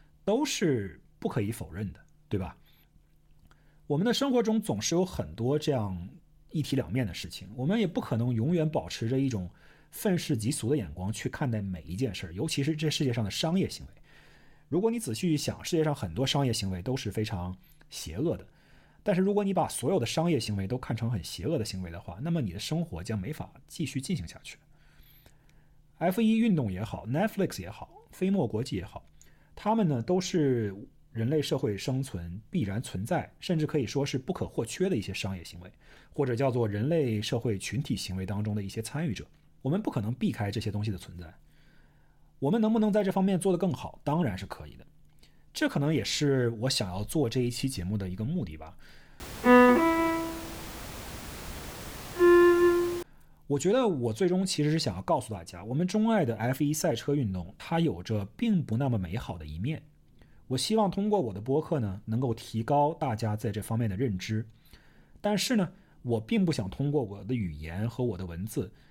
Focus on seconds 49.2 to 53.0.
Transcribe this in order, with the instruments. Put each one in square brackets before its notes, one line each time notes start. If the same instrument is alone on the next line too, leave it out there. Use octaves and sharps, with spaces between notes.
[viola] B3
E4
F4